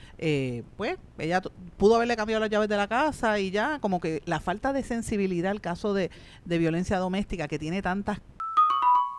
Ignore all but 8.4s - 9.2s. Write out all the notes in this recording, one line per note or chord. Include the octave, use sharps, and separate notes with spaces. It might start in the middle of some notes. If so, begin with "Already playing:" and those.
Already playing: E6
D#6
C#6
B5
C#6